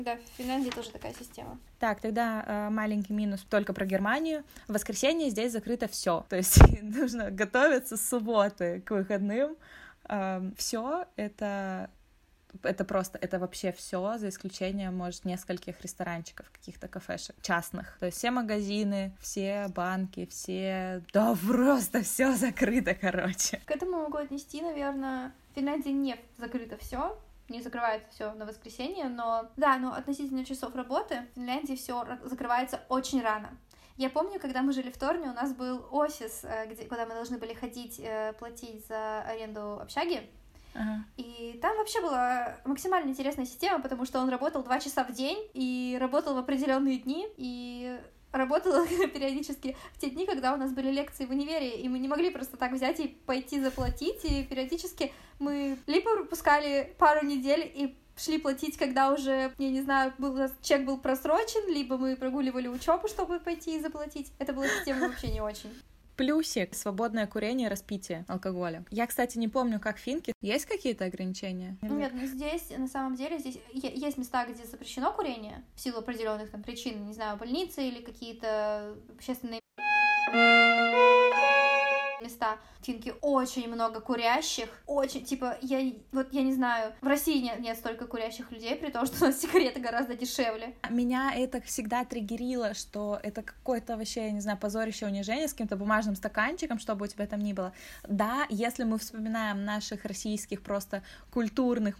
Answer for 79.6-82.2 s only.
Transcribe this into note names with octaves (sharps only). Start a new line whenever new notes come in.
G#5
A#3 F5
B4
C#5 G#5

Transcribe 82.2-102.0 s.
места. Финки очень много курящих, очень, типа, я, вот я не знаю, в России нет, нет столько курящих людей, при том, что у нас сигареты гораздо дешевле. Меня это всегда триггерило, что это какое-то вообще, я не знаю, позорище, унижение с каким-то бумажным стаканчиком, чтобы у тебя там ни было. Да, я если мы вспоминаем наших российских просто культурных